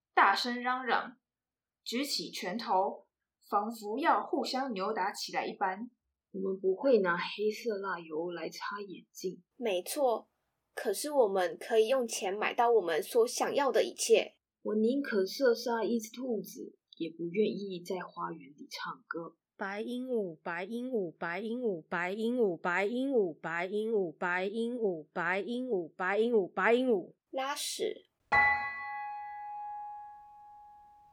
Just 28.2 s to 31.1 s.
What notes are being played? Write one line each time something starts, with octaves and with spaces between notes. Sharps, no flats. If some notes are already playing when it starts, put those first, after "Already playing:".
G#5 C#6 B6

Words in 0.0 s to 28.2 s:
大声嚷嚷，举起拳头，仿佛要互相扭打起来一般。我们不会拿黑色蜡油来擦眼镜。没错，可是我们可以用钱买到我们所想要的一切。我宁可射杀一只兔子，也不愿意在花园里唱歌。白鹦鹉，白鹦鹉，白鹦鹉，白鹦鹉，白鹦鹉，白鹦鹉，白鹦鹉，白鹦鹉，白鹦鹉，白鹦鹉，拉屎。